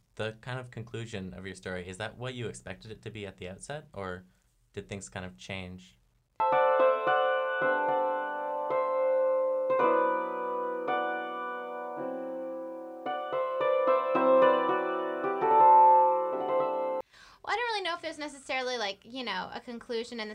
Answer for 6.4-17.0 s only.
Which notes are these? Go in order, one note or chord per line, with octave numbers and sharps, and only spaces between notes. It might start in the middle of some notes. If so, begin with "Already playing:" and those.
Already playing: A4 C5 E5
D5 F#5
C5 E5
D5 F#5
G3 B3 D4 C5 E5
D5 F#5
C5 E5
C5
F#3 B3 E4 B4 D5
D5 F#5
F#3 C4 E4
D5 F#5
C5 E5
B4 D5
C5 E5
F#3 C4 E4 C5 E5
B4 D5
F#4
G4
F#4 A4
D5
A4 C5
G3 D4 E5
F#5
C5 E5
C5 E5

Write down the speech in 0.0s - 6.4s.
the kind of conclusion of your story, is that what you expected it to be at the outset, or did things kind of change?